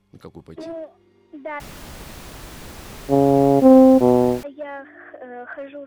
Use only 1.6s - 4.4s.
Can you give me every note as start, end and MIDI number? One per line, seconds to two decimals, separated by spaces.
3.10 3.61 49
3.62 3.99 60
4.00 4.35 47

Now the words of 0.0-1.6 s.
на какую пойти? Ну, да,